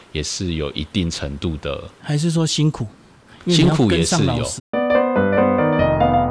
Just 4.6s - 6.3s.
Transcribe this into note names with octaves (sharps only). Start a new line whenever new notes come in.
B3 D5
D5
B3 C5
G2 B4
D5
B3 C5
D#3 D5
D5
F1 D#5
B3 F5
F5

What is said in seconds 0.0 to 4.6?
也是有一定程度的，还是说辛苦？辛苦也是有，